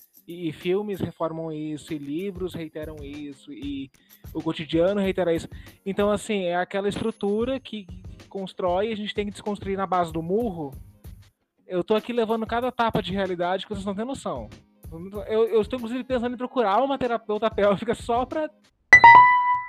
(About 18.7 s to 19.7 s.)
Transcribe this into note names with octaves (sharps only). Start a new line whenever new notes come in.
B6
A#5
B5